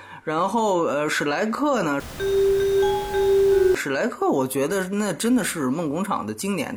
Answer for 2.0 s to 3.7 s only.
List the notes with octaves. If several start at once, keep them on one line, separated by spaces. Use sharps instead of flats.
G4
G4
G#5
G4
F#4